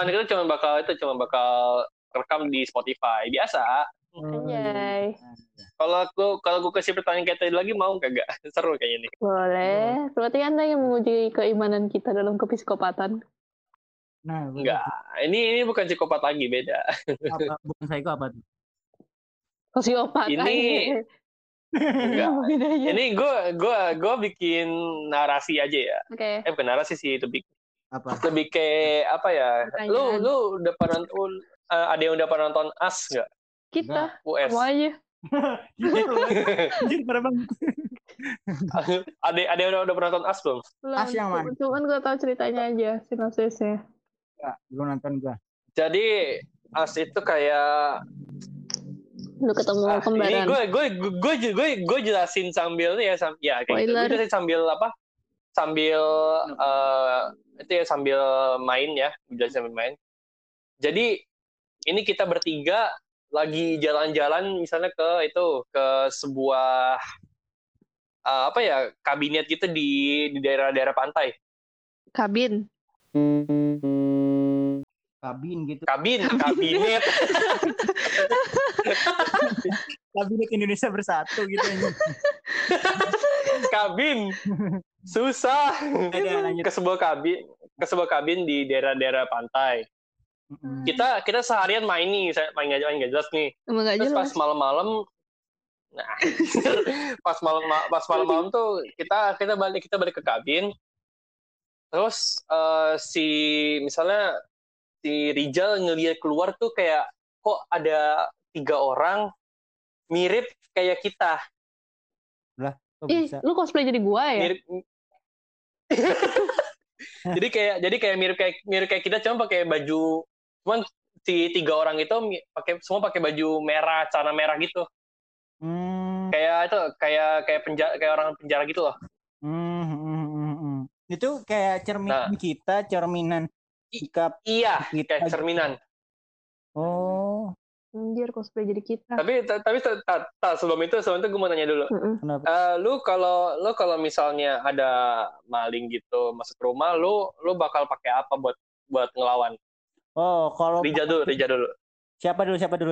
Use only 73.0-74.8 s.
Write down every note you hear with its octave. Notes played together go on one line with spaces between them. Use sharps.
D3
D3
C#3